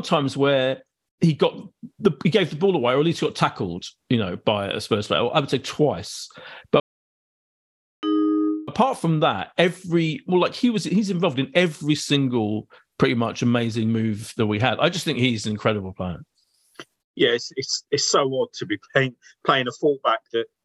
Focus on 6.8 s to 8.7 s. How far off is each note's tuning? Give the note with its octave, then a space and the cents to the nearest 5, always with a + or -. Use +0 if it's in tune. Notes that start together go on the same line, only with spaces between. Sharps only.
D#4 -5 G#4 -5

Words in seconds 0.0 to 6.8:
of times where he got the he gave the ball away, or at least got tackled, you know, by a Spurs player. I would say twice. But